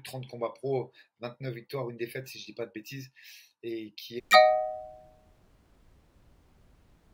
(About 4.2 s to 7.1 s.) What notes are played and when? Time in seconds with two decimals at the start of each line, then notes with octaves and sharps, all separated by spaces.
4.31 D#5 F#5 D#6 A#6 D7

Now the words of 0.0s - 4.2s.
30 combats pro, 29 victoires, une défaite, si je dis pas de bêtises, et qui